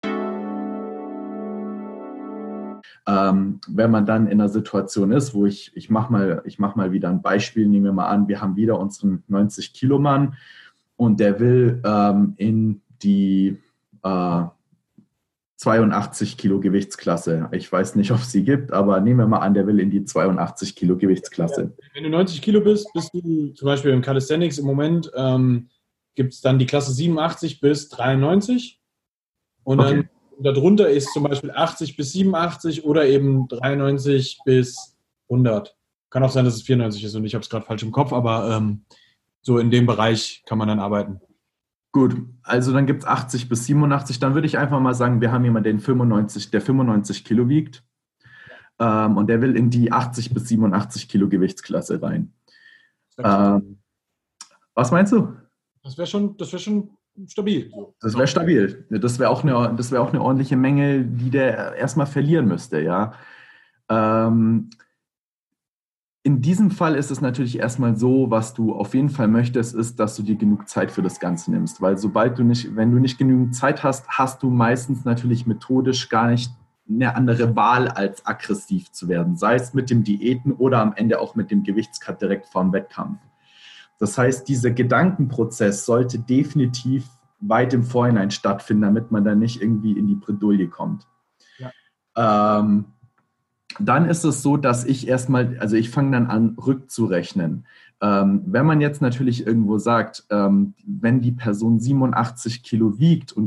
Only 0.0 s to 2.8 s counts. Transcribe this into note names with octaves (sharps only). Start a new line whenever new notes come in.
G#3 C4 D4 F#4 A4 E5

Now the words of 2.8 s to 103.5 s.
ähm, wenn man dann in einer Situation ist, wo ich, ich mache mal, mach mal wieder ein Beispiel, nehmen wir mal an, wir haben wieder unseren 90-Kilo-Mann und der will ähm, in die äh, 82 Kilo Gewichtsklasse. Ich weiß nicht, ob es sie gibt, aber nehmen wir mal an, der will in die 82 Kilo Gewichtsklasse. Wenn du 90 Kilo bist, bist du zum Beispiel im Calisthenics im Moment, ähm, gibt es dann die Klasse 87 bis 93 und okay. dann darunter ist zum Beispiel 80 bis 87 oder eben 93 bis 100. Kann auch sein, dass es 94 ist und ich habe es gerade falsch im Kopf, aber ähm, so in dem Bereich kann man dann arbeiten. Gut, also dann gibt es 80 bis 87. Dann würde ich einfach mal sagen, wir haben jemanden, den 95, der 95 Kilo wiegt ähm, und der will in die 80 bis 87 Kilo Gewichtsklasse rein. Ähm, was meinst du? Das wäre schon, wär schon stabil. Das wäre stabil. Das wäre auch, eine, wär auch eine ordentliche Menge, die der erstmal verlieren müsste, ja. Ähm, in diesem Fall ist es natürlich erstmal so, was du auf jeden Fall möchtest, ist, dass du dir genug Zeit für das Ganze nimmst. Weil sobald du nicht, wenn du nicht genügend Zeit hast, hast du meistens natürlich methodisch gar nicht eine andere Wahl, als aggressiv zu werden. Sei es mit dem Diäten oder am Ende auch mit dem Gewichtscut direkt vorm Wettkampf. Das heißt, dieser Gedankenprozess sollte definitiv weit im Vorhinein stattfinden, damit man da nicht irgendwie in die Bredouille kommt. Ja. Ähm, dann ist es so, dass ich erstmal, also ich fange dann an, rückzurechnen. Ähm, wenn man jetzt natürlich irgendwo sagt, ähm, wenn die Person 87 Kilo wiegt und